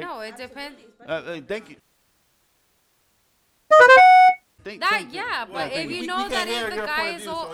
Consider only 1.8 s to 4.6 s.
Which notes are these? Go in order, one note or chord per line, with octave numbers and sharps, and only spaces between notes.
D#5
B4
C5
F#5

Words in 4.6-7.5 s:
Thank, That thank you. yeah, but thank if you We- know we that if the guy is, view, al-